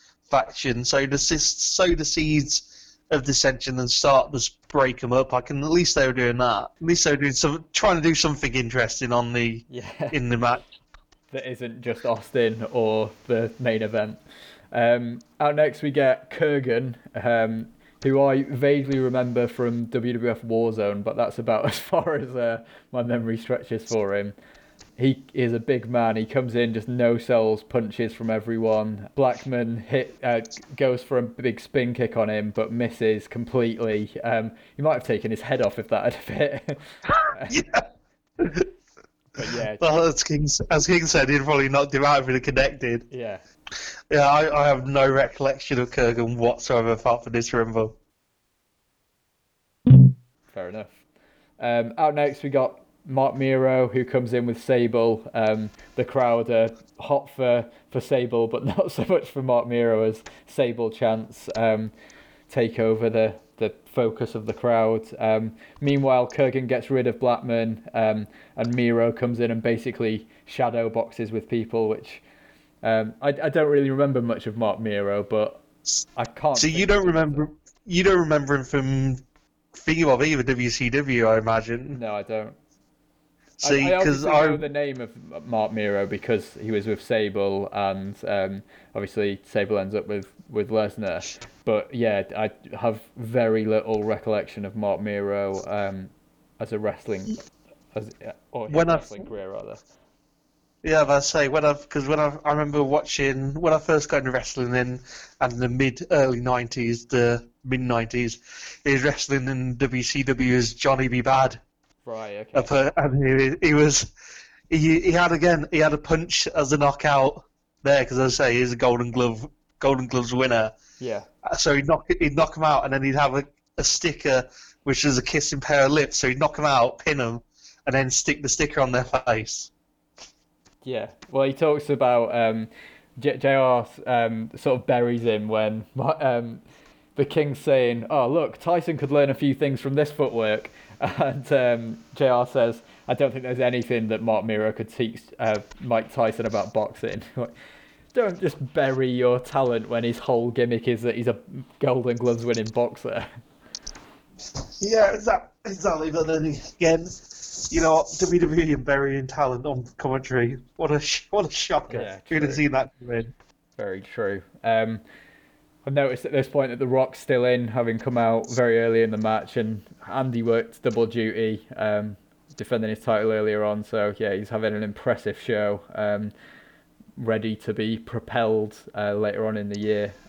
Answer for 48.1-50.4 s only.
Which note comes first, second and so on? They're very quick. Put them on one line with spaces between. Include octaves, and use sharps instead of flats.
B3 C3 F#3